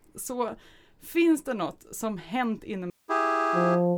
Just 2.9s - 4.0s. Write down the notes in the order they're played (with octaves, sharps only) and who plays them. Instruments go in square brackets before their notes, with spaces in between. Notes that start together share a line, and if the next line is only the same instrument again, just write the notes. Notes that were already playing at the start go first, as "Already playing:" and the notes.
[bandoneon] E4 G4 G#4
[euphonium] F3